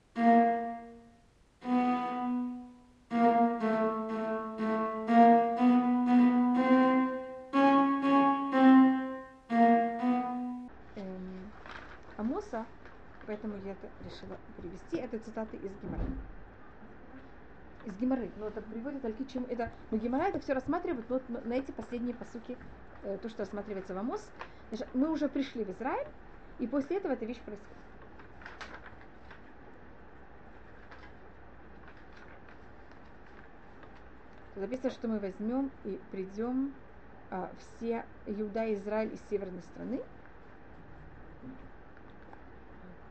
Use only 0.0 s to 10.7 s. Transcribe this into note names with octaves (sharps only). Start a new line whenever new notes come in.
A#3
B3
A#3
A3
A3
A3
A#3
B3
B3
C4
C#4
C#4
C4
A#3
B3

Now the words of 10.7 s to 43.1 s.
эм, Амоса, поэтому я это решила привести. Это цитаты из Гимара из Гимары. Но это приводит Альки чем это. Но Гимара это все рассматривает вот на эти последние посуки, э, то, что рассматривается в Амос. Значит, мы уже пришли в Израиль, и после этого эта вещь происходит. Записано, что мы возьмем и придем а, все Иуда и Израиль из северной страны.